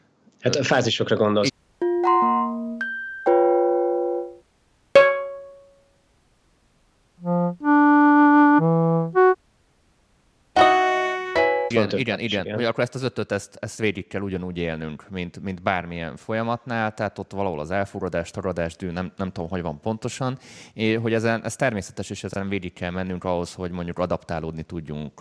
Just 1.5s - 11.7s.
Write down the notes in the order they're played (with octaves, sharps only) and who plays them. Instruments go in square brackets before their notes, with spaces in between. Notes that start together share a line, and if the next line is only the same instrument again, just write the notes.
[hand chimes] F4
F#5 A#5 C6
A#3
G6
F4 B4 C#5 G5
[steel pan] C#5
[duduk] F3
D4
E3
F#4
[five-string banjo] D#4 E4 D#5 [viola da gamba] F#4 [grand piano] F#5
[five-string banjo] E4 [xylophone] B4 C#5 G#5 [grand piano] B6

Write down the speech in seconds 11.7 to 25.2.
Igen, van igen, igen, igen. Hogy akkor ezt az ötöt, ezt, ezt végig kell ugyanúgy élnünk, mint, mint bármilyen folyamatnál, tehát ott valahol az elfogadás, tagadás, dű, nem, nem tudom, hogy van pontosan, és hogy ezen, ez természetes, és ezen végig kell mennünk ahhoz, hogy mondjuk adaptálódni tudjunk